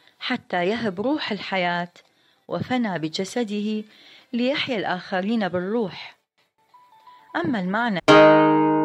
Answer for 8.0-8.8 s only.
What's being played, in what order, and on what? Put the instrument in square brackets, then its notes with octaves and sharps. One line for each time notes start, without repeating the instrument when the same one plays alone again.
[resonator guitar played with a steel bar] D#3 G#3 D#4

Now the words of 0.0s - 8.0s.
حتى يهب روح الحياة وفنى بجسده ليحيا الآخرين بالروح. أما المعنى